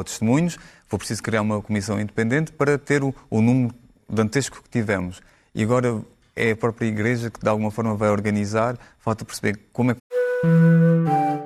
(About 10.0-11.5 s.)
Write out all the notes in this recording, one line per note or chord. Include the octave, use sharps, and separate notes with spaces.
B4
E3
D3 G5